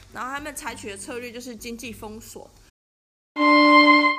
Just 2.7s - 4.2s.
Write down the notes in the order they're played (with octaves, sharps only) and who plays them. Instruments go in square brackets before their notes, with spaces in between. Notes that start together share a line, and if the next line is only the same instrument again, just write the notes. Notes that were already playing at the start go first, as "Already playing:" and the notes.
[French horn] D4 [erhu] C6